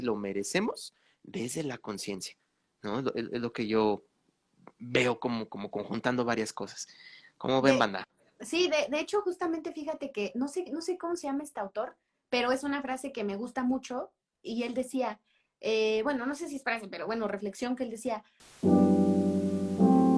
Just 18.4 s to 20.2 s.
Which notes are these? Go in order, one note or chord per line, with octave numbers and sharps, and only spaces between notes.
F#2 E3 G3 B3 D4
A2 F#3 A3 C4 G4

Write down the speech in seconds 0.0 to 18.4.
lo merecemos desde la conciencia, ¿no? Es, lo que yo veo como, como conjuntando varias cosas. ¿Cómo ven, banda? Sí, de, de, hecho, justamente fíjate que no sé, no sé cómo se llama este autor, pero es una frase que me gusta mucho y él decía, eh, bueno, no sé si es frase, pero bueno, reflexión que él decía,